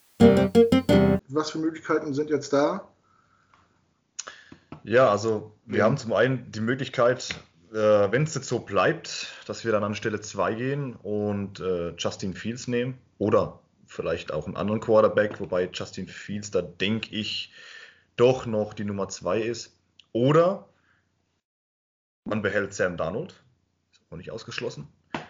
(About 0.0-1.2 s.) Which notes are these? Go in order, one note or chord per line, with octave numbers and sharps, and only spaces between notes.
E2 C3 G3 A#3
C4
A#3
C4
E2 C3 G3 D4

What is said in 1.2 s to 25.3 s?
Was für Möglichkeiten sind jetzt da? Ja, also wir ja. haben zum einen die Möglichkeit, äh, wenn es jetzt so bleibt, dass wir dann an Stelle 2 gehen und äh, Justin Fields nehmen oder vielleicht auch einen anderen Quarterback, wobei Justin Fields da denke ich doch noch die Nummer zwei ist. Oder man behält Sam Darnold, ist auch nicht ausgeschlossen.